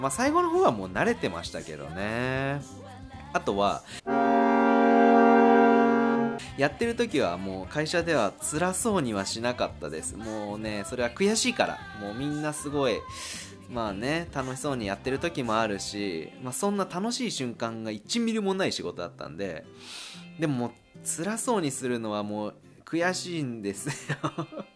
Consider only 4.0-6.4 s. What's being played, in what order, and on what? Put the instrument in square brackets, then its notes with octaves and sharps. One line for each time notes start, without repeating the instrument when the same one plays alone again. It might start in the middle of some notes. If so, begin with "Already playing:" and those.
[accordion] C#3 A#3 [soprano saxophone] G4